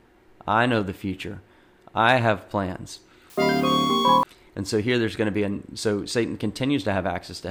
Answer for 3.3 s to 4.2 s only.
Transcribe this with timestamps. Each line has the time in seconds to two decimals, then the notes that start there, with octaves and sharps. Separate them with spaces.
3.37 D1 G4 D#5 F5 B5
3.49 G6
3.63 C5 C#6 D#6
3.89 A#3 G4 C6
4.05 D#1 C5 G#5 B5 C6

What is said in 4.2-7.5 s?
And so here there's going to be a so Satan continues to have access to